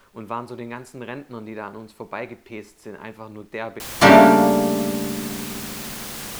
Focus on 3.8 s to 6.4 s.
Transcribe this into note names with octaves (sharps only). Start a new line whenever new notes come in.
C#3 G3 A3 A#3 D4 G4